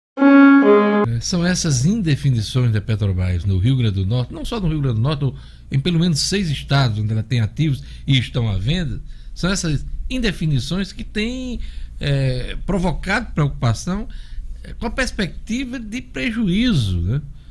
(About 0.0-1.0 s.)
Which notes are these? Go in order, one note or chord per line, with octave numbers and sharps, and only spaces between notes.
C#4
G#3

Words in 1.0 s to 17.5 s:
são essas indefinições da Petrobras no Rio Grande do Norte, não só no Rio Grande do Norte, em pelo menos seis estados onde ela tem ativos e estão à venda, são essas indefinições que têm é, provocado preocupação é, com a perspectiva de prejuízo, né?